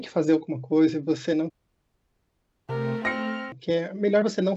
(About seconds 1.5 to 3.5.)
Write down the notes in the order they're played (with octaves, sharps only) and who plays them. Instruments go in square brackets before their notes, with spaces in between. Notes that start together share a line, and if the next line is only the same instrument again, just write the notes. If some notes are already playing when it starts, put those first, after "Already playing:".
[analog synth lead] C3 [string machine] A3 [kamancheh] A#4
[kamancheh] C4 [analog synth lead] F6 [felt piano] A#6 C#7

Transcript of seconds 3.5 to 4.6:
quer, melhor você não